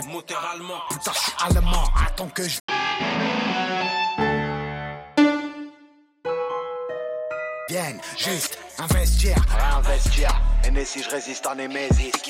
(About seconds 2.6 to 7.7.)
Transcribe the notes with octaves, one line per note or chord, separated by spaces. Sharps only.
G4 G#5
E2 A2
A3 B3
F#3 F#4
A5
D2 A4
D4
B4 G#5 C#6 E6
G#5 C6
D#5 A6
D#6 F6 B6 D#7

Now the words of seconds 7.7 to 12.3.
vienne, juste investir. Investir. NSI, je résiste en Némésis.